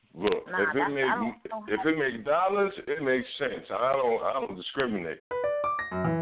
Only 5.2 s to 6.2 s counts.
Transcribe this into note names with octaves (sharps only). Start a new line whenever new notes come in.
B4
D5
D6
A#6
F#2
E3